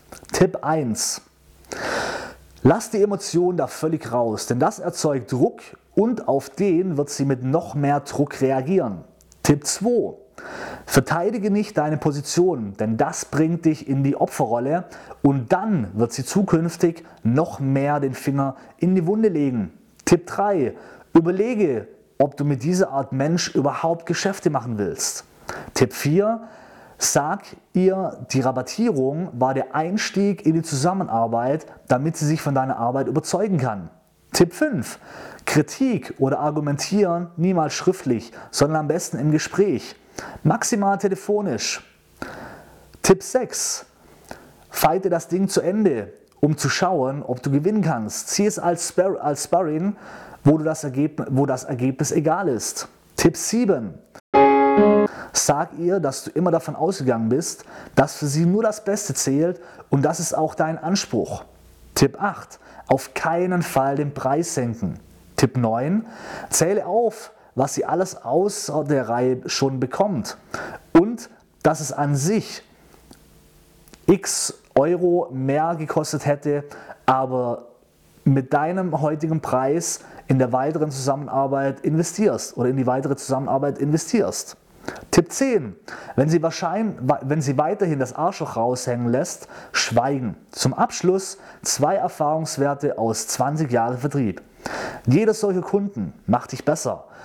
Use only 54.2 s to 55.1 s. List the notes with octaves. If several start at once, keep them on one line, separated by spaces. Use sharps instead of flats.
C#4 G#4 G#5
G#3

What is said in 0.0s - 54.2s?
Tipp 1. Lass die Emotionen da völlig raus, denn das erzeugt Druck und auf den wird sie mit noch mehr Druck reagieren. Tipp 2. Verteidige nicht deine Position, denn das bringt dich in die Opferrolle und dann wird sie zukünftig noch mehr den Finger in die Wunde legen. Tipp 3. Überlege, ob du mit dieser Art Mensch überhaupt Geschäfte machen willst. Tipp 4. Sag ihr, die Rabattierung war der Einstieg in die Zusammenarbeit, damit sie sich von deiner Arbeit überzeugen kann. Tipp 5. Kritik oder Argumentieren niemals schriftlich, sondern am besten im Gespräch. Maximal telefonisch. Tipp 6. Fighte das Ding zu Ende, um zu schauen, ob du gewinnen kannst. Zieh es als, Spar Sparring, wo, wo das Ergebnis egal ist. Tipp 7.